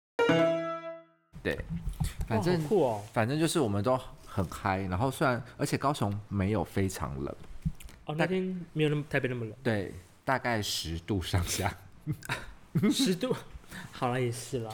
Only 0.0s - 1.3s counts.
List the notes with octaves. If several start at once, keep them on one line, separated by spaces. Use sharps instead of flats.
A#4
E3
E4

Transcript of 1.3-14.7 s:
对，反正酷哦，反正就是我们都很嗨。然后虽然而且高雄没有非常冷，哦，那天没有那么台北那么冷。对，大概十度上下。十度，好了也是了。